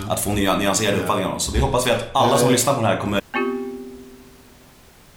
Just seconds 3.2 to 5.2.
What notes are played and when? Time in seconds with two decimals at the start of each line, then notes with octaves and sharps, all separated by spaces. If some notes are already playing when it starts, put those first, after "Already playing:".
3.34 B3 C4 F4 G4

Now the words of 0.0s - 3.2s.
Att få nya- nyanserad uppfattning om någon. Så det hoppas vi att alla som lyssnar på det här kommer...